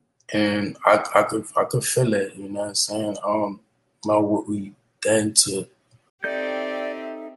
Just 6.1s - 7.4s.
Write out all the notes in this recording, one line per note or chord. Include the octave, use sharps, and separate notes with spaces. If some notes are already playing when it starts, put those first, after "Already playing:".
C4 D#4 G4 A4 D5 E5 G6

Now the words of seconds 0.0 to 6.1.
and I, I could I could feel it. You know what I'm saying? Um, know what we done to